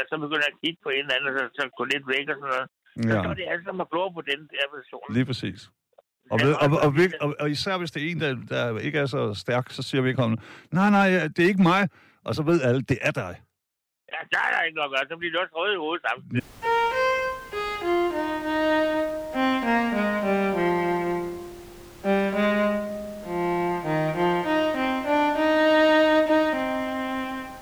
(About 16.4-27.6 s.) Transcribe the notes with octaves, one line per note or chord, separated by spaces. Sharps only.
A#4
C5
G#4
F4
D#4
D#4
C4
A#3
G#3
G3
F3
G3
G#3
F3
D#3
F3
D#4
C4
D4
D#4
D#4
C4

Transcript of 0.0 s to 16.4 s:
så begynder jeg at kigge på en eller anden, og så, så gå lidt væk og sådan noget. Så ja, står det alle sammen og glor på den der version. lige præcis. Og, ved, og, og, og, og, og især hvis det er en, der, der ikke er så stærk, så siger om, nej, nej, det er ikke mig. Og så ved alle, det er dig. Ja, der er der ikke noget at gøre. Så bliver de også røde i hovedet samtidig.